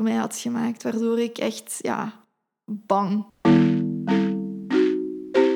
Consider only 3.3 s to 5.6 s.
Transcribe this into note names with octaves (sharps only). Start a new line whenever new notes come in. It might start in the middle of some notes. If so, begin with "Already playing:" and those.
D#3 G3 B3 E4 A4
G3 C4 E4 A4
C4 D#4 F#4
C4 E4 G4 C5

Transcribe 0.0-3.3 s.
mij had gemaakt. Waardoor ik echt ja, bang